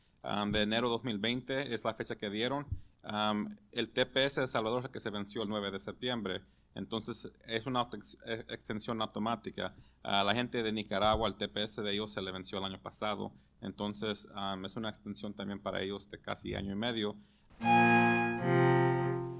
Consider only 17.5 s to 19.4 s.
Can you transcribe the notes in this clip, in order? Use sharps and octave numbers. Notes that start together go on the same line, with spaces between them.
A#2 F3 G#5
C3 F3